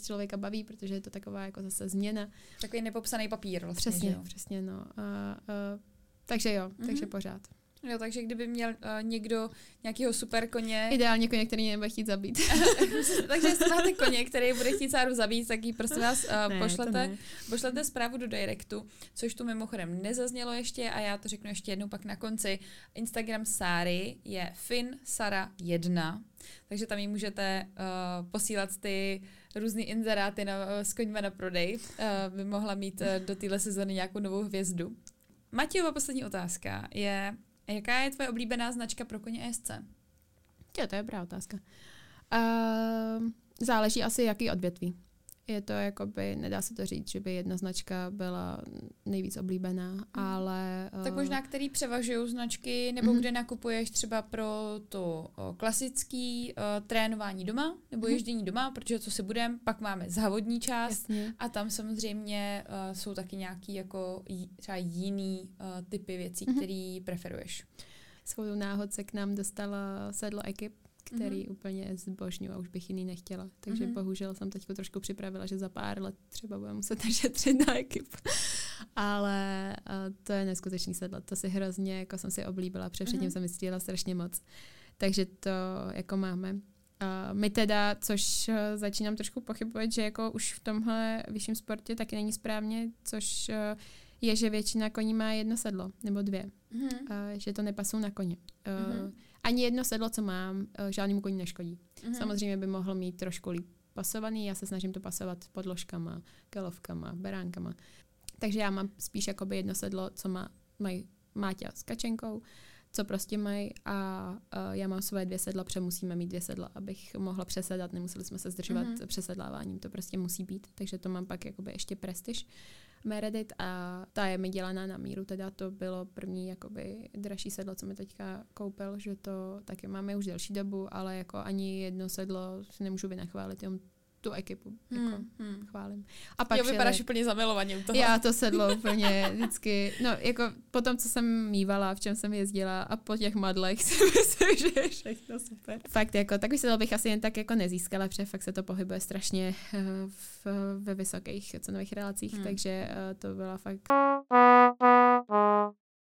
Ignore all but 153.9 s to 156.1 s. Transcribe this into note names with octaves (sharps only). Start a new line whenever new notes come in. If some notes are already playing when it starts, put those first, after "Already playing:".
Already playing: C#4
B3
B3
G#3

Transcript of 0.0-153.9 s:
z člověka baví, protože je to taková jako zase změna. Takový nepopsaný papír vlastně, Přesně, jo? přesně, no. A, a, takže jo, hmm. takže pořád. Jo, takže kdyby měl uh, někdo nějakého super koně... Ideálně koně, který nebude chtít zabít. takže jestli máte koně, který bude chtít Sáru zabít, tak ji prosím vás uh, ne, pošlete, pošlete zprávu do directu, což tu mimochodem nezaznělo ještě a já to řeknu ještě jednou pak na konci. Instagram Sáry je finsara1, takže tam ji můžete uh, posílat ty různé inzeráty na, uh, s koňma na prodej. Uh, by mohla mít uh, do téhle sezóny nějakou novou hvězdu. Matějova poslední otázka je, Jaká je tvoje oblíbená značka pro koně ESC? Jo, to je dobrá otázka. Uh, záleží asi, jaký odvětví. Je to jakoby, nedá se to říct, že by jedna značka byla nejvíc oblíbená, hmm. ale... Uh... Tak možná, který převažují značky, nebo hmm. kde nakupuješ třeba pro to uh, klasický uh, trénování doma, nebo hmm. ježdění doma, protože co si budeme, pak máme závodní část Jasně. a tam samozřejmě uh, jsou taky nějaký jako j, třeba jiný uh, typy věcí, hmm. který preferuješ. Svou náhod se k nám dostala sedlo ekip, který mm-hmm. úplně zbožňuji a už bych jiný nechtěla. Takže mm-hmm. bohužel jsem teď trošku připravila, že za pár let třeba budeme muset šetřit na ekip. Ale uh, to je neskutečný sedlo. To si hrozně, jako jsem si oblíbila, předtím mm-hmm. jsem vystřídala strašně moc. Takže to jako máme. Uh, my teda, což uh, začínám trošku pochybovat, že jako už v tomhle vyšším sportě taky není správně, což uh, je, že většina koní má jedno sedlo nebo dvě. Mm-hmm. Uh, že to nepasují na koně. Uh, mm-hmm ani jedno sedlo, co mám, eh, žádnému koni neškodí. Mm-hmm. Samozřejmě by mohl mít trošku líp pasovaný, já se snažím to pasovat podložkama, kelovkama, beránkama. Takže já mám spíš jakoby jedno sedlo, co má, mají Máťa s kačenkou, co prostě mají a uh, já mám svoje dvě sedla, protože musíme mít dvě sedla, abych mohla přesedat, nemuseli jsme se zdržovat mm-hmm. přesedláváním, to prostě musí být, takže to mám pak jakoby ještě prestiž. Meredith a ta je mi dělaná na míru, teda to bylo první jakoby dražší sedlo, co mi teďka koupil, že to taky máme už delší dobu, ale jako ani jedno sedlo si nemůžu vynachválit, tu ekipu. Jako, Hmm, hmm. chválím. A pak Jo, vypadáš šeli- úplně zamilovaně u toho. já to sedlo úplně vždycky. No, jako po tom, co jsem mývala, v čem jsem jezdila a po těch madlech si myslím, že je všechno super. Fakt jako, takový sedlo bych asi jen tak jako nezískala, protože fakt se to pohybuje strašně eh, v, ve vysokých cenových relacích, Hmm. hmm. takže eh, to byla fakt